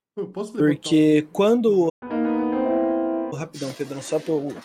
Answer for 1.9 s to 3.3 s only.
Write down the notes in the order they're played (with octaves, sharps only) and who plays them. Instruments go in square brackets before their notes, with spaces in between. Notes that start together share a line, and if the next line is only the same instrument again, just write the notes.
[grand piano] B3
[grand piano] A#3 [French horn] D#4
[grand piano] B3
B3
C4
[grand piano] C4 [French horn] E4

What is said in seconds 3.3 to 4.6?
Rapidão, Pedrão, só pra eu.